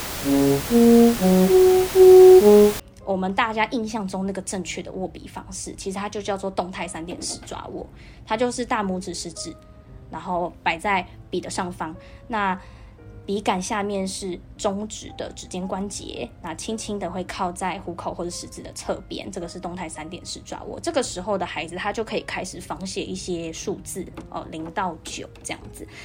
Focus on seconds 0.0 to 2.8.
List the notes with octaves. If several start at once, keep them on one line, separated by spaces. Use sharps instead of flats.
C#3
A#3
F#3
F#4
F#4
G#3